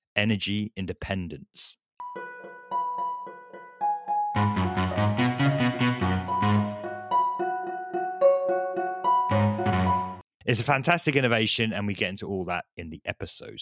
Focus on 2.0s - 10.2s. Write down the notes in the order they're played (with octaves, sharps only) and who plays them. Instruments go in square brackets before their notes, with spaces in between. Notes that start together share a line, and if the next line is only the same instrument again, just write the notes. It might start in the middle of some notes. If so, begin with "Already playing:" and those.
Already playing: [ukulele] B5
B4
B4
B5
B5
B4
B4
G#5
G#5
[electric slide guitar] G#2 [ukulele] B5
[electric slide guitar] F#2
[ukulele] F#4
[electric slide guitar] F#2
[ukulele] D#5
[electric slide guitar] G#2
[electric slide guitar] B2 [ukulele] F#4
[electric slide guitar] C#3
[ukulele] D#5
[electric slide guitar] B2
[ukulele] F#4
[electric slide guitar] B2
[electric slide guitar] F#2 [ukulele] F#4
[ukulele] B5
[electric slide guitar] G#2
[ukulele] D#5
F#4
B5
F#4
F#4
F#4
C#5
F#4
F#4
B5
[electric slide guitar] G#2 [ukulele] C#5
[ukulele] F#4
[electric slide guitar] G#2
F#2
[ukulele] B5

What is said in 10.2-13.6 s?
It's a fantastic innovation, and we get into all that in the episode.